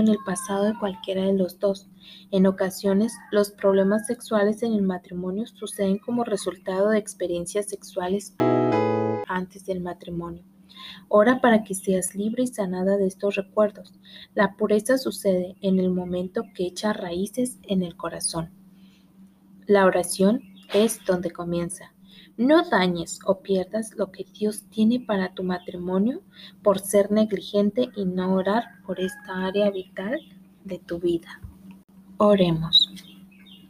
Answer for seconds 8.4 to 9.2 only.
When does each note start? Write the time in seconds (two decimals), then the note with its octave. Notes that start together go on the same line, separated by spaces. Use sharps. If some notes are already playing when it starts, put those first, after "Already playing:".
Already playing: B2 D#4 E4 F#4 G#4
8.72 A2 G#4 B4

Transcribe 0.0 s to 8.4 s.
en el pasado de cualquiera de los dos. En ocasiones, los problemas sexuales en el matrimonio suceden como resultado de experiencias sexuales